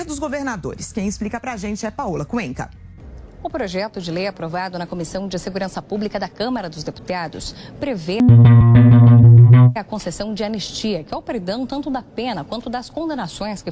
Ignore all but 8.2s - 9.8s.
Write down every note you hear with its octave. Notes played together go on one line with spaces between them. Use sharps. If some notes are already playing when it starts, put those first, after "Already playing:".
Already playing: B3
A#2
A#2
A#2
A#2 B3
A#2
A#2
A#2
B2
B2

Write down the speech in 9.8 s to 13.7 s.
a concessão de anistia, que é o perdão tanto da pena quanto das condenações que